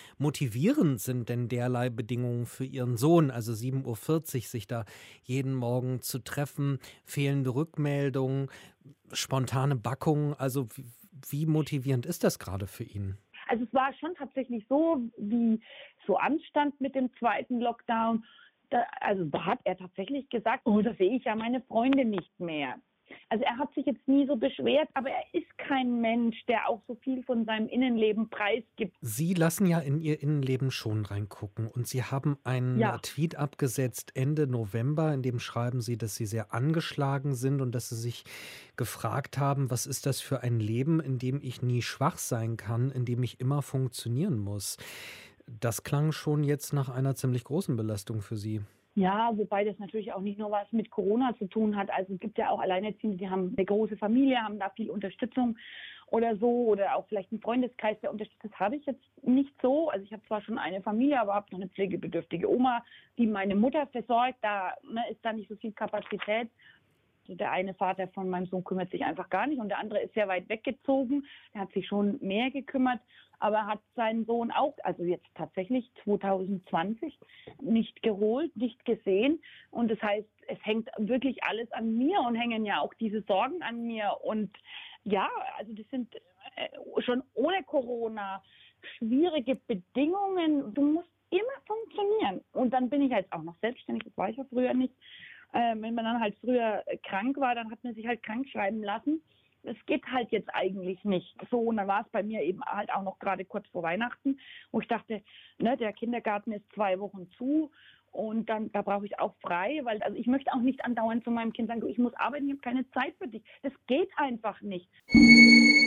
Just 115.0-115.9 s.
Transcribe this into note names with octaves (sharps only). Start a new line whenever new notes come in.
A#3 D4 C#7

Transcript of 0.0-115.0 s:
motivierend sind denn derlei Bedingungen für Ihren Sohn, also 7.40 Uhr, sich da jeden Morgen zu treffen, fehlende Rückmeldungen, spontane Backungen, also wie, wie motivierend ist das gerade für ihn? Also es war schon tatsächlich so, wie so anstand mit dem zweiten Lockdown da, also da hat er tatsächlich gesagt, oh, da sehe ich ja meine Freunde nicht mehr. Also er hat sich jetzt nie so beschwert, aber er ist kein Mensch, der auch so viel von seinem Innenleben preisgibt. Sie lassen ja in Ihr Innenleben schon reingucken und Sie haben einen ja. Tweet abgesetzt Ende November, in dem schreiben Sie, dass Sie sehr angeschlagen sind und dass Sie sich gefragt haben, was ist das für ein Leben, in dem ich nie schwach sein kann, in dem ich immer funktionieren muss. Das klang schon jetzt nach einer ziemlich großen Belastung für Sie. Ja, wobei das natürlich auch nicht nur was mit Corona zu tun hat. Also es gibt ja auch Alleinerziehende, die haben eine große Familie, haben da viel Unterstützung oder so oder auch vielleicht einen Freundeskreis, der unterstützt. Das habe ich jetzt nicht so. Also ich habe zwar schon eine Familie, aber habe noch eine pflegebedürftige Oma, die meine Mutter versorgt. Da ne, ist da nicht so viel Kapazität. Also der eine Vater von meinem Sohn kümmert sich einfach gar nicht und der andere ist sehr weit weggezogen. Der hat sich schon mehr gekümmert aber hat seinen Sohn auch, also jetzt tatsächlich 2020, nicht geholt, nicht gesehen. Und das heißt, es hängt wirklich alles an mir und hängen ja auch diese Sorgen an mir. Und ja, also das sind äh, schon ohne Corona schwierige Bedingungen. Du musst immer funktionieren. Und dann bin ich jetzt auch noch selbstständig, das war ich ja früher nicht. Äh, wenn man dann halt früher krank war, dann hat man sich halt krank schreiben lassen es geht halt jetzt eigentlich nicht. So, und dann war es bei mir eben halt auch noch gerade kurz vor Weihnachten, wo ich dachte, ne, der Kindergarten ist zwei Wochen zu und dann da brauche ich auch frei, weil also ich möchte auch nicht andauernd zu meinem Kind sagen, ich muss arbeiten, ich habe keine Zeit für dich. Das geht einfach nicht.